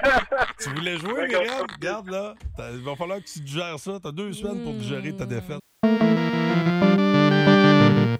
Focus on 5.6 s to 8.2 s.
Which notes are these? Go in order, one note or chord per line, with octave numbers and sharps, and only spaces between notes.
A3 A#3
E3 A3
A#3
E3
F3
F3
G3 D4
D4
D3
G4
G3 D4
D3
A#2
A#2